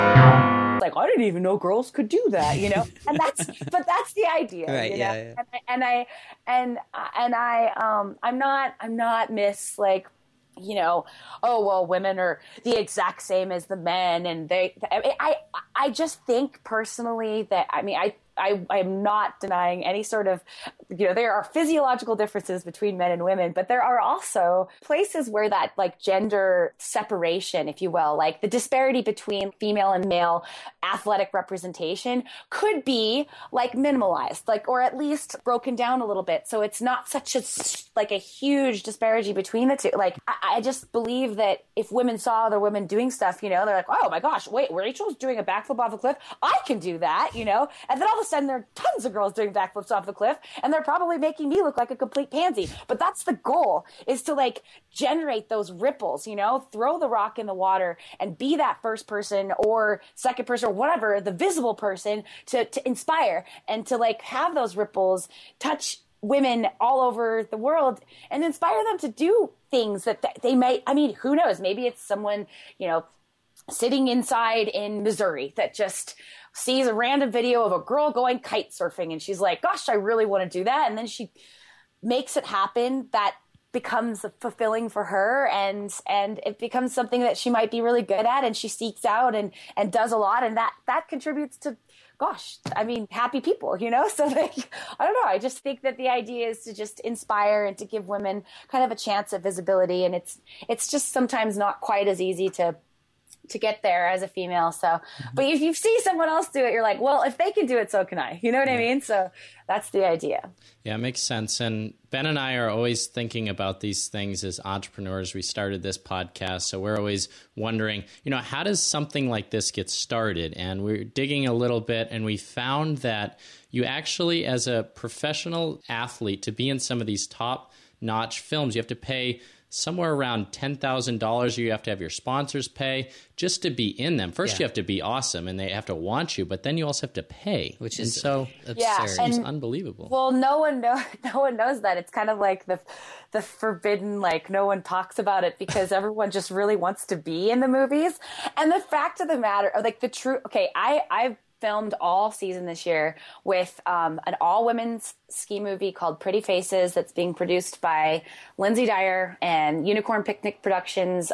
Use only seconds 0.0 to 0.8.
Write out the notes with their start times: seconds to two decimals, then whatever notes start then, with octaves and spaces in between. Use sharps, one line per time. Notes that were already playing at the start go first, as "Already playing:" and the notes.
Already playing: G#2 F3 B3 F4
0.15 C3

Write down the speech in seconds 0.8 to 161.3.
like i didn't even know girls could do that you know? And that's but that's the idea Right, you yeah, know? yeah. and I and I and I um I'm not I'm not Miss like you know oh well women are the exact same as the men and they I I just think personally that I mean I I I'm not denying any sort of you know there are physiological differences between men and women but there are also places where that like gender separation if you will like the disparity between female and male athletic representation could be like minimalized like or at least broken down a little bit. So it's not such a, like a huge disparity between the two. Like I, I just believe that if women saw other women doing stuff you know they're like oh my gosh wait Rachel's doing a backflip off a cliff. I can do that you know? And then all of a sudden there are tons of girls doing backflips off the cliff and they're probably making me look like a complete pansy. But that's the goal is to like generate those ripples you know? Throw the rock in the water and be that first person or second person or whatever the visible person to, to inspire and to like have those ripples touch women all over the world and inspire them to do things that th- they might i mean who knows? Maybe it's someone you know sitting inside in Missouri that just sees a random video of a girl going kite surfing and she's like, gosh, I really want to do that. And then she makes it happen that becomes fulfilling for her and and it becomes something that she might be really good at and she seeks out and and does a lot and that that contributes to gosh i mean happy people you know so like i don't know i just think that the idea is to just inspire and to give women kind of a chance at visibility and it's it's just sometimes not quite as easy to to get there as a female. So, but if you see someone else do it, you're like, well, if they can do it, so can I. You know what I mean? So that's the idea. Yeah, it makes sense. And Ben and I are always thinking about these things as entrepreneurs. We started this podcast, so we're always wondering, you know, how does something like this get started? And we're digging a little bit, and we found that you actually, as a professional athlete, to be in some of these top notch films, you have to pay somewhere around $10,000 you have to have your sponsors pay just to be in them. First, Yeah. you have to be awesome and they have to want you, but then you also have to pay. Which And is so absurd. Yeah, seems and- unbelievable. Well, no one know no one knows that. It's kind of like the the forbidden like no one talks about it because everyone just really wants to be in the movies. And the fact of the matter, like the true okay, I I've filmed all season this year with um, an all women's ski movie called Pretty Faces that's being produced by Lynsey Dyer and Unicorn Picnic Productions.